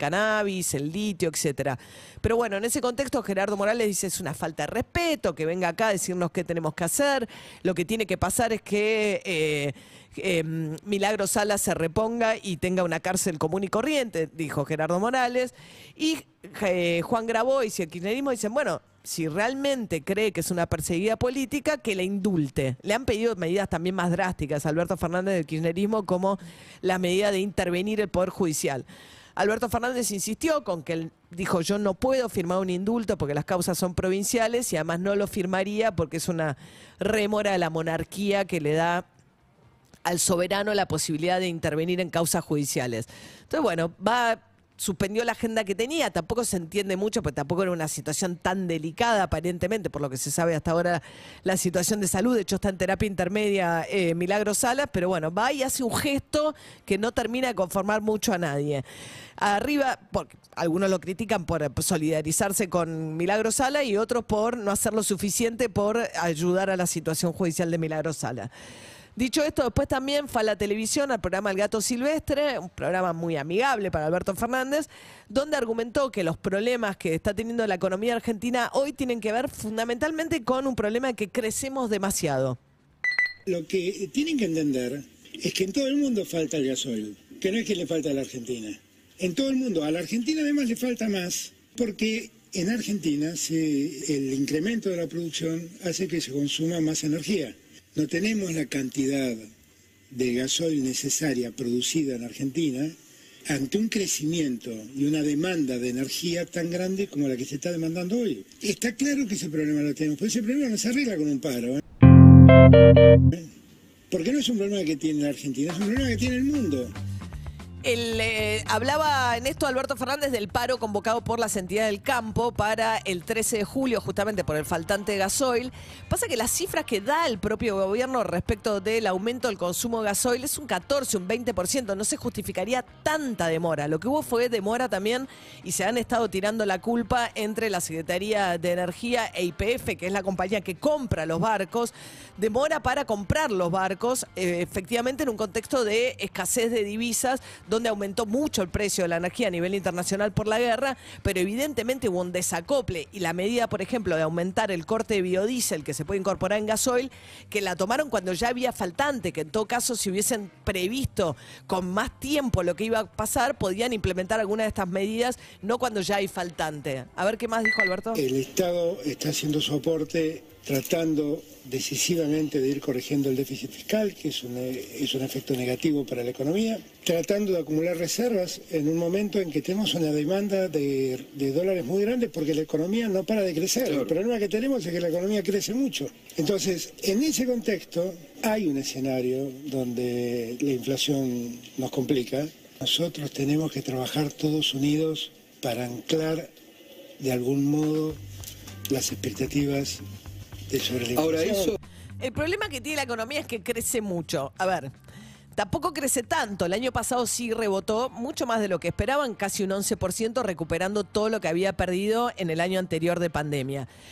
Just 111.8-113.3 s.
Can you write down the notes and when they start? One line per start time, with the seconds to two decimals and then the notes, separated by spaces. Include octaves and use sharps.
112.03 F2 C3
112.49 C5 E5
112.73 A#4 D5
112.96 A#4 D5